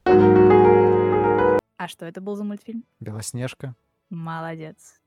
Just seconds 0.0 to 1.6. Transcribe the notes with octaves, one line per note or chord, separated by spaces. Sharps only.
G#2 F#3 A#3 F#4
A#4
F#4
G#4
A#4
G#4
A#4
B4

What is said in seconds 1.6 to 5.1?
А что это был за мультфильм? Белоснежка. Молодец.